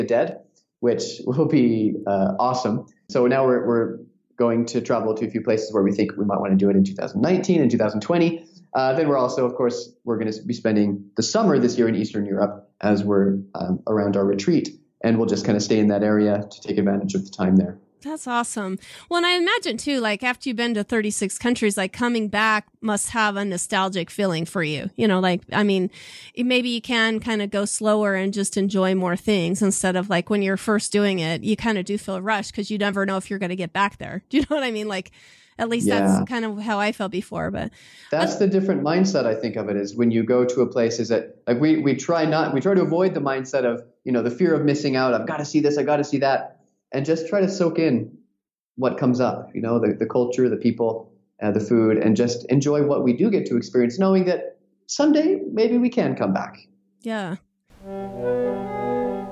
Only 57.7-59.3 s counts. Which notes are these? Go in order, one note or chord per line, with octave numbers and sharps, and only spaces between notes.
G3
B2
B2
B3 B4
G3 G#4
B2
B2 G#4
B3
G3
B2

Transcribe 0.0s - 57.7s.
the Dead. Which will be uh, awesome. So now we're, we're going to travel to a few places where we think we might want to do it in 2019 and 2020. Uh, then we're also, of course, we're going to be spending the summer this year in Eastern Europe as we're um, around our retreat, and we'll just kind of stay in that area to take advantage of the time there. That's awesome. Well, and I imagine too, like after you've been to 36 countries, like coming back must have a nostalgic feeling for you. You know, like, I mean, maybe you can kind of go slower and just enjoy more things instead of like when you're first doing it, you kind of do feel rushed because you never know if you're going to get back there. Do you know what I mean? Like, at least yeah. that's kind of how I felt before. But that's the different mindset I think of it is when you go to a place is that like we, we try not, we try to avoid the mindset of, you know, the fear of missing out. I've got to see this. I got to see that and just try to soak in what comes up, you know, the, the culture, the people, uh, the food, and just enjoy what we do get to experience, knowing that someday maybe we can come back. Yeah.